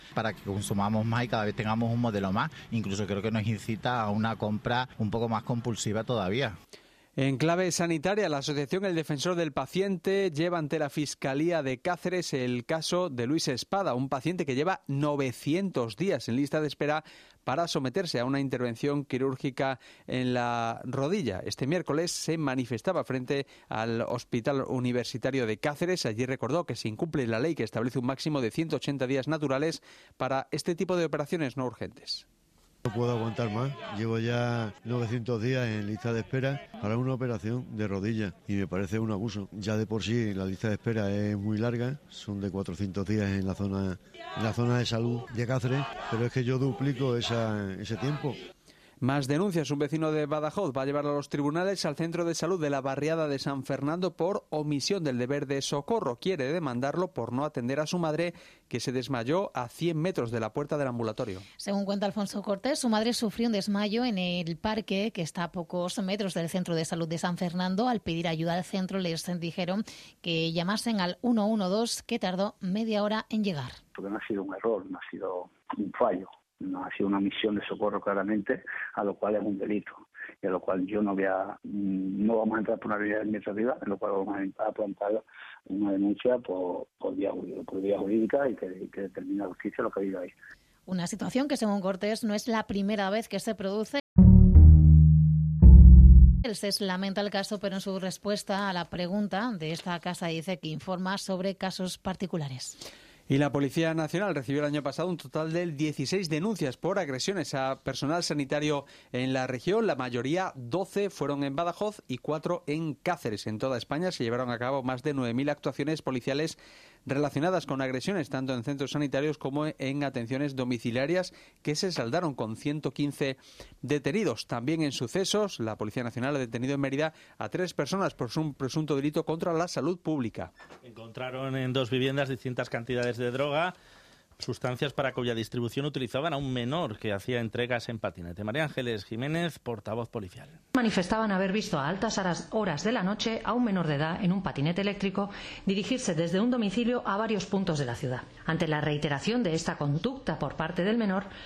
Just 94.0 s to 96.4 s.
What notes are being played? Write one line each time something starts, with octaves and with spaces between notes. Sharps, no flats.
D1 F#3
D#2 D#3
G1 C2 F3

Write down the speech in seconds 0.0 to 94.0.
Para que consumamos más y cada vez tengamos un modelo más, incluso creo que nos incita a una compra un poco más compulsiva todavía. En clave sanitaria, la Asociación El Defensor del Paciente lleva ante la Fiscalía de Cáceres el caso de Luis Espada, un paciente que lleva 900 días en lista de espera para someterse a una intervención quirúrgica en la rodilla. Este miércoles se manifestaba frente al Hospital Universitario de Cáceres. Allí recordó que se incumple la ley que establece un máximo de 180 días naturales para este tipo de operaciones no urgentes. No puedo aguantar más. Llevo ya 900 días en lista de espera para una operación de rodilla y me parece un abuso. Ya de por sí la lista de espera es muy larga, son de 400 días en la zona, en la zona de salud de Cáceres, pero es que yo duplico ese tiempo. Más denuncias. Un vecino de Badajoz va a llevar a los tribunales al centro de salud de la barriada de San Fernando por omisión del deber de socorro. Quiere demandarlo por no atender a su madre que se desmayó a 100 metros de la puerta del ambulatorio. Según cuenta Alfonso Cortés, su madre sufrió un desmayo en el parque que está a pocos metros del centro de salud de San Fernando. Al pedir ayuda al centro les dijeron que llamasen al 112 que tardó media hora en llegar. Porque no ha sido un error, no ha sido un fallo no ha sido una misión de socorro claramente, a lo cual es un delito y a lo cual yo no voy a, mm, no vamos a entrar por una vía administrativa, en lo cual vamos a plantar una denuncia por, por, vía, jurídica y que, que determine la justicia lo que diga ahí. Una situación que, según Cortés, no es la primera vez que se produce.